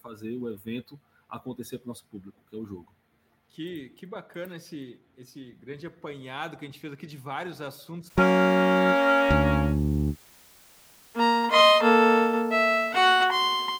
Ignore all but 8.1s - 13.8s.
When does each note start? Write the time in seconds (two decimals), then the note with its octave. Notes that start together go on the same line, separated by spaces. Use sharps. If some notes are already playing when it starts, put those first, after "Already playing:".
8.18 F#3 A#3 C#4
9.30 D2
11.15 A#3 A#5
11.51 D#5 C6
11.82 A#3 A4
12.51 E5
12.94 F#4 F#5
13.32 C6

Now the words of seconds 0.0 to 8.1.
fazer o evento acontecer para o nosso público, que é o jogo. Que, que bacana esse, esse grande apanhado que a gente fez aqui de vários assuntos